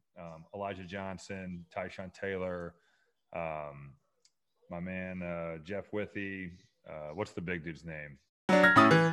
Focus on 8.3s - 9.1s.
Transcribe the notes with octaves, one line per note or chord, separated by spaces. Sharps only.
F#3 D4
F6 G#6 A#6
A2 C#4 E4 D#6 A6
E3